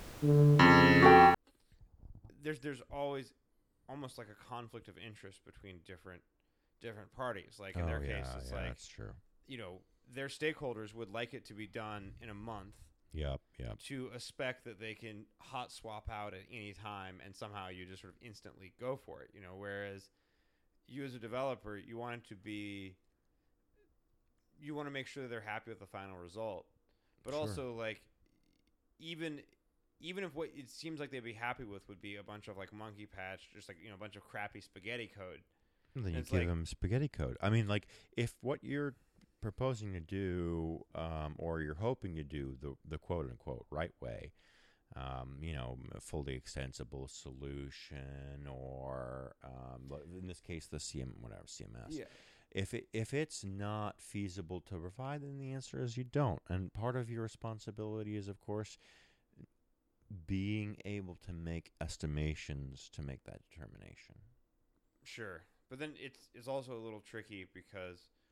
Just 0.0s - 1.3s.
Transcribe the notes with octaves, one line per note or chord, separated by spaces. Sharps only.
D3
F2 C#3
F#4 A4 G5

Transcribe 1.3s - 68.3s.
there's there's always almost like a conflict of interest between different different parties. Like in their Oh, case, it's yeah, like that's true. you know their stakeholders would like it to be done in a month Yep, yep. to a spec that they can hot swap out at any time and somehow you just sort of instantly go for it you know whereas you as a developer you want it to be you want to make sure that they're happy with the final result but Sure. also like even even if what it seems like they'd be happy with would be a bunch of like monkey patch just like you know a bunch of crappy spaghetti code And Then you give like- them spaghetti code. I mean, like if what you're proposing to do, um, or you're hoping to do the the quote unquote right way, um, you know, a fully extensible solution, or um, in this case, the CM whatever CMS. If it if it's not feasible to provide, then the answer is you don't. And part of your responsibility is, of course, being able to make estimations to make that determination. Sure, but then it's it's also a little tricky because